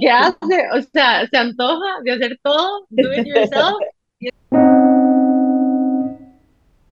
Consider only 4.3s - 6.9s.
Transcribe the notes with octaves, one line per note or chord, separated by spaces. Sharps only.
C4 C#4 D#4 D#5 F#5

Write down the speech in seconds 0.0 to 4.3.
que hace, o sea, se antoja de hacer todo, do it yourself. Y